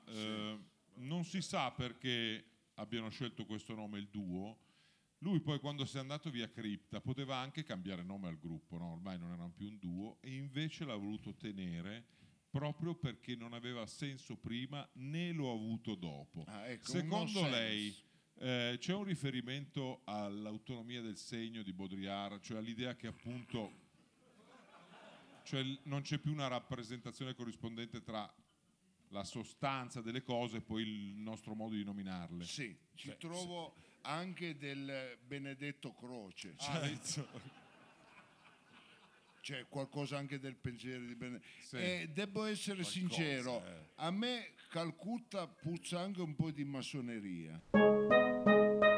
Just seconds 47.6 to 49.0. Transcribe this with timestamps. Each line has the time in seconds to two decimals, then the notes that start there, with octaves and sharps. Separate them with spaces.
47.74 G#3 C#5
48.10 B3 D#5
48.46 G#3 D#5
48.82 D#5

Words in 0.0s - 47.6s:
eh, non si sa perché abbiano scelto questo nome il duo. Lui poi quando si è andato via Cripta poteva anche cambiare nome al gruppo, no? ormai non erano più un duo e invece l'ha voluto tenere proprio perché non aveva senso prima né lo ha avuto dopo. Ah, ecco, Secondo lei eh, c'è un riferimento all'autonomia del segno di Baudrillard, cioè all'idea che appunto cioè non c'è più una rappresentazione corrispondente tra la sostanza delle cose e poi il nostro modo di nominarle. Sì, ci trovo anche del Benedetto Croce. Certo. C'è qualcosa anche del pensiero di Benedetto. Sì. E devo essere sincero, a me Calcutta puzza anche un po' di massoneria.